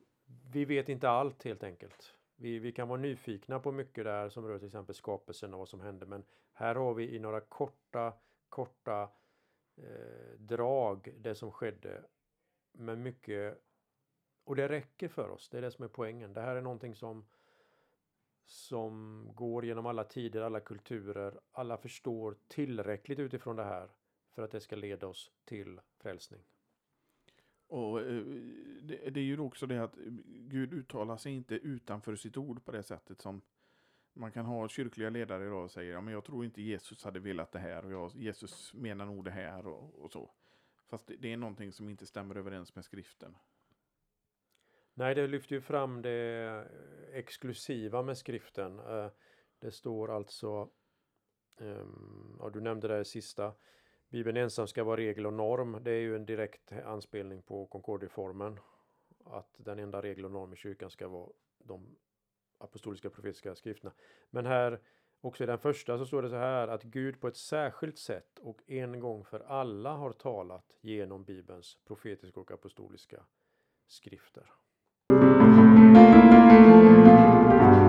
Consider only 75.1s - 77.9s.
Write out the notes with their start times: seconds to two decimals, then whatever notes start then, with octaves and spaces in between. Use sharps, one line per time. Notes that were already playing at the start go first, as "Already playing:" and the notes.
Already playing: C3 G3 G#4
75.21 C3
75.40 A2
75.58 A2
75.76 A3
75.95 A#3 F4
76.13 A#3 E4
76.32 A#3 F4
76.50 A3
76.68 F3
76.87 A#2
77.05 B2 F4
77.23 G#3
77.33 F4
77.42 G#3
77.50 G4
77.60 G2 F#4